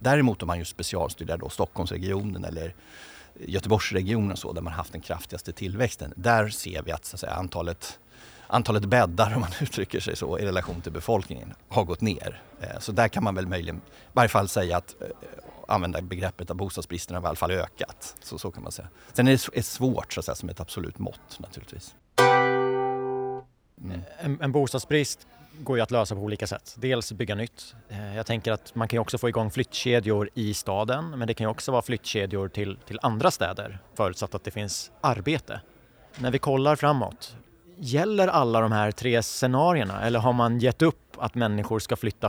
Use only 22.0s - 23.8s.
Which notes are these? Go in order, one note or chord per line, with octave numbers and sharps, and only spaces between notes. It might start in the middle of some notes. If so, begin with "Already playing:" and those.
C3 G4 B4 F#5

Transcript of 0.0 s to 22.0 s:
Däremot om man specialstuderar då Stockholmsregionen eller Göteborgsregionen så, där man haft den kraftigaste tillväxten. Där ser vi att, så att säga, antalet antalet bäddar, om man uttrycker sig så, i relation till befolkningen har gått ner. Eh, så där kan man väl möjligen, i varje fall säga att eh, använda begreppet att bostadsbristen har i alla fall ökat. Så, så kan man säga. Sen är det svårt så att säga, som ett absolut mått naturligtvis.